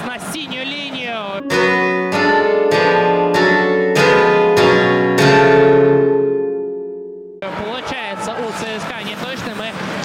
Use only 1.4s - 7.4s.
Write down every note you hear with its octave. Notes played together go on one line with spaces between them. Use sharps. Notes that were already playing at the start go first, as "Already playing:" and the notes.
Already playing: C#4
F#3 B3 F#4 B4
G#3 D4 F4 A4
F3 G#3 B3 D4
F#3 C#4 F#4 A4
F3 G#3 B3 F4 B4
B2 F#3 C#4 F4
C#3 F3 A3 F4